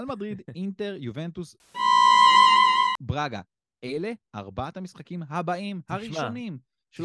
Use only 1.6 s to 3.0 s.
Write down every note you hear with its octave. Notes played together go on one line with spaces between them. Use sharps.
B5 C6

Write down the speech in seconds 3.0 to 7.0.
ברגה. אלה ארבעת המשחקים הבאים, הראשונים של